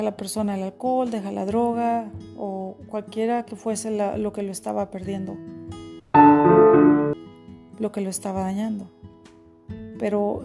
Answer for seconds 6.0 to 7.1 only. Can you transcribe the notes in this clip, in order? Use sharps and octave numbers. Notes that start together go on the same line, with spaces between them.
D3 A5
F3 A3
D3